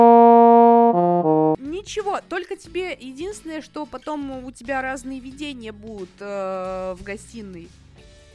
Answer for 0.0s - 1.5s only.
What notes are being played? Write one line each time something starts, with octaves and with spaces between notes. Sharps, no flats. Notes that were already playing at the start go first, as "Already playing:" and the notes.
Already playing: A#3
F3
D#3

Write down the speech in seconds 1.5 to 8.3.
Ничего, только тебе единственное, что потом у тебя разные видения будут э, в гостиной.